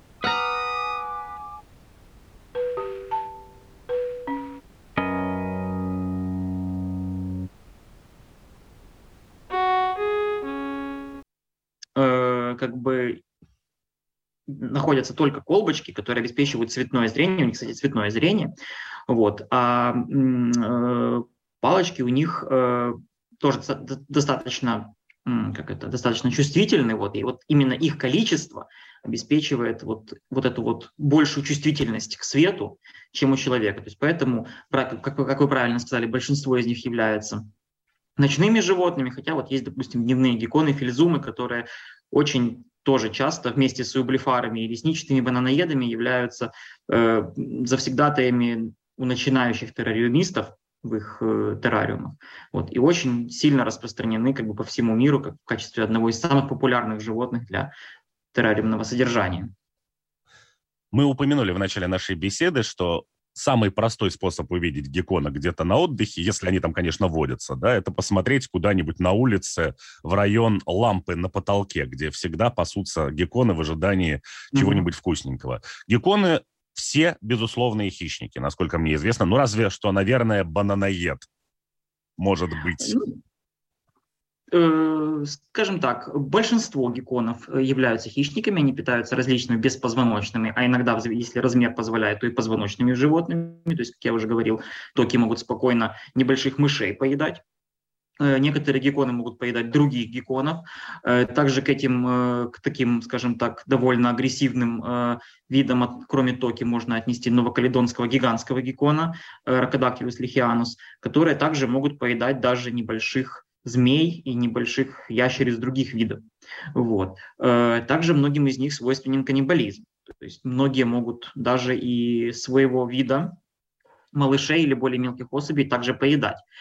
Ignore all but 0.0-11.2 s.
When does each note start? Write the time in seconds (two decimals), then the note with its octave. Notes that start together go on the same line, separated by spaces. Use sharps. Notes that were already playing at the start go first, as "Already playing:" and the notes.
0.24 B4 F#5 G#5 A#5 D6 D#6 F6
2.55 B4
2.77 G4
3.11 A5
3.89 B4
4.27 C#4
4.97 F#2 C#4 A#4 B4 D#5
9.51 F#4
9.98 G#4
10.45 C#4